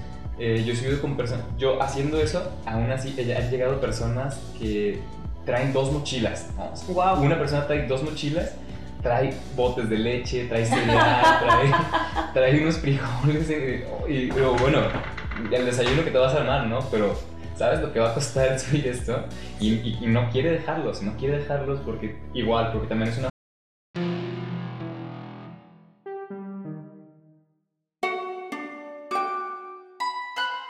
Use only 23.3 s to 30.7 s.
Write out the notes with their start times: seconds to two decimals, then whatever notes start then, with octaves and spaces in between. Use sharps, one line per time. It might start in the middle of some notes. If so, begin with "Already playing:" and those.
23.96 E2 B2 F3
24.80 E3
26.06 G4
26.30 G3
26.65 D#3
28.03 F#4 F#5
28.52 D4
29.11 F#4 G5 D6
30.00 B5
30.36 C5 B5 F#6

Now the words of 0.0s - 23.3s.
Eh, yo he subido con personas, yo haciendo eso, aún así han llegado personas que traen dos mochilas. Guau. Una persona trae dos mochilas, trae botes de leche, trae cereal, trae, trae unos frijoles eh, y, pero bueno, el desayuno que te vas a armar, ¿no? Pero sabes lo que va a costar subir esto y, y- y no quiere dejarlos, no quiere dejarlos porque igual, porque también es una